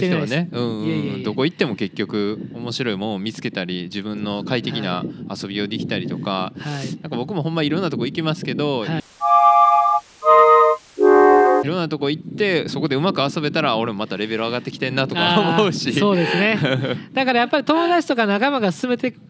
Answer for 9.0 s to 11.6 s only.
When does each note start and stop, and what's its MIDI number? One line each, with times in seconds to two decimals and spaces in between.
9.21 9.95 77
9.21 9.95 80
9.21 9.95 86
10.23 10.71 70
10.23 10.71 75
10.23 10.71 84
10.23 10.71 87
10.99 11.59 62
10.99 11.59 66
10.99 11.59 68
10.99 11.59 72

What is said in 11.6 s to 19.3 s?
い、ろんなとこ行ってそこでうまく遊べたら俺もまたレベル上がってきてんなとか思うしそうですね。だからやっぱり友達とか仲間が勧めて